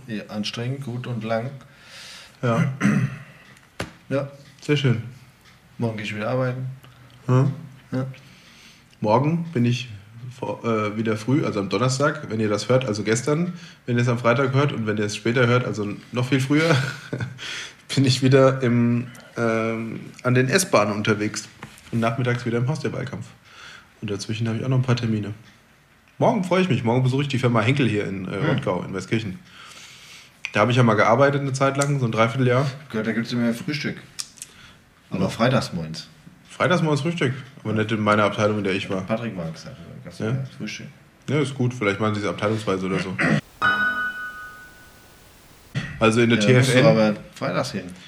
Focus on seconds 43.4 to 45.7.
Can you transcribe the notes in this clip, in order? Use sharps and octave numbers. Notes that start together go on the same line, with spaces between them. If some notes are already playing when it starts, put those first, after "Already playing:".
D#6 F#6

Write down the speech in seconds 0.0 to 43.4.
Ja, anstrengend, gut und lang. Ja. Ja. Sehr schön. Morgen gehe ich wieder arbeiten. Hm? Ja. Morgen bin ich vor, äh, wieder früh, also am Donnerstag, wenn ihr das hört, also gestern, wenn ihr es am Freitag hört und wenn ihr es später hört, also noch viel früher, bin ich wieder im, ähm, an den S-Bahnen unterwegs und nachmittags wieder im Haus der Wahlkampf. Und dazwischen habe ich auch noch ein paar Termine. Morgen freue ich mich. Morgen besuche ich die Firma Henkel hier in äh, Rottgau, in Westkirchen. Da habe ich ja mal gearbeitet eine Zeit lang, so ein Dreivierteljahr. Gehört, da gibt es immer Frühstück. Aber ja. freitags morgens. Freitags morgens Frühstück, aber nicht in meiner Abteilung, in der ich war. Patrick mag es ja. Frühstück. Ja, ist gut. Vielleicht machen sie es abteilungsweise oder so.